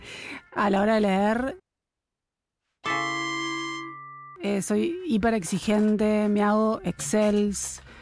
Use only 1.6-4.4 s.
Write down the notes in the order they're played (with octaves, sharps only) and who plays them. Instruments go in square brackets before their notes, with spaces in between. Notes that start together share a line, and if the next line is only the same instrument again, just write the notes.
[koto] C#3 A4 [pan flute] E4 [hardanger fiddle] C6 [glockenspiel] D6 B6